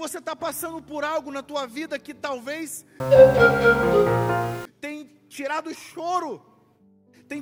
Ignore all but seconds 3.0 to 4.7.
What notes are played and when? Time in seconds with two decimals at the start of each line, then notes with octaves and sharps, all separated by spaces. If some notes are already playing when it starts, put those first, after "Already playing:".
Already playing: C3
3.11 C#5
3.15 C#2 C5
3.34 C5
3.38 C#2 A#4
3.61 A#3 A#4
3.83 F3
3.91 G#4
4.06 A#2
4.29 F4